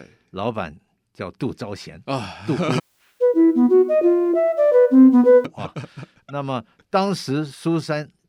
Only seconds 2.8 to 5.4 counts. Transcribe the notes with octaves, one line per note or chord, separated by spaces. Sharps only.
B4
E4
B3
F#4
D#5
F4
E5
D5
B4
C4
B3
B4